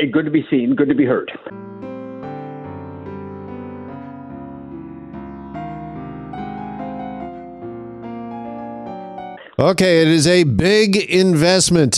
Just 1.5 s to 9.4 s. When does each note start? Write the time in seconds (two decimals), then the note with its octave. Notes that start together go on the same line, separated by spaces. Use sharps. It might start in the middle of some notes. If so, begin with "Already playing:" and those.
Already playing: A2 G3
1.82 C4
2.23 D3 G5
2.64 F#2
3.06 G3
3.48 B3
3.88 C#3
4.30 C#2
4.71 E3
5.13 C#2
5.54 D#3 F5
5.95 C3
6.33 F#5
6.38 G#3 G5
6.57 G#5
6.79 C4 F5
6.99 F#5
7.20 F3 F5
7.62 A#2
8.03 A#3 F5
8.31 G#5
8.45 D4
8.58 G#5
8.86 F#3 G5
9.18 F#5